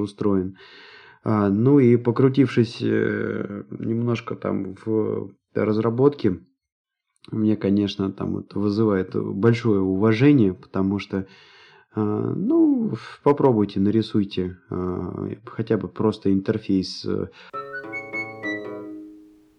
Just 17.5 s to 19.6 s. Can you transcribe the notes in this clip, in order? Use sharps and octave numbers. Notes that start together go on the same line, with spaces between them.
C#3 E6
F#6
A2
C#7
A2 C#7
G#2 B6
B2